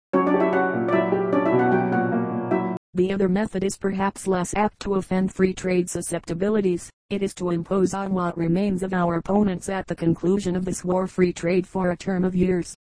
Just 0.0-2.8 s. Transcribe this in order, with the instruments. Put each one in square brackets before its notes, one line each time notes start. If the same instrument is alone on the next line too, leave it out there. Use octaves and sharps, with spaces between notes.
[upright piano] F#3 [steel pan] C#4 C#5
[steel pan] D4 D5
[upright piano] G4
[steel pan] E4 E5
[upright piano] C#4 [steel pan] F#4 F#5
[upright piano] A#2
[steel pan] D5
[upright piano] F#3 [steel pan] E4 E5
[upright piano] G4
[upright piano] C#4 [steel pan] D4 D5
[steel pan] E4 E5
[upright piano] B2
[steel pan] F#4 F#5
[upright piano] F#3 [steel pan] G4 G5
[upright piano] A#2 [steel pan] F#4 F#5
[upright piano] A#3
A#2
[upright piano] F#3 [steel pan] E4 E5